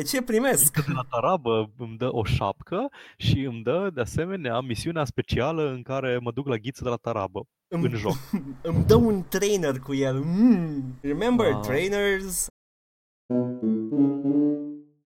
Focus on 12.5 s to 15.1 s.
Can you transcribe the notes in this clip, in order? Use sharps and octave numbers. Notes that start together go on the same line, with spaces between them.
B2
A2
D3
C#3
C#3
D3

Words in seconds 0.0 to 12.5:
ce primesc? de la Tarabă îmi dă o șapcă și îmi dă de asemenea misiunea specială în care mă duc la ghiță de la Tarabă în joc. Îmi dă un trainer cu el. Mm. Remember Ah. trainers?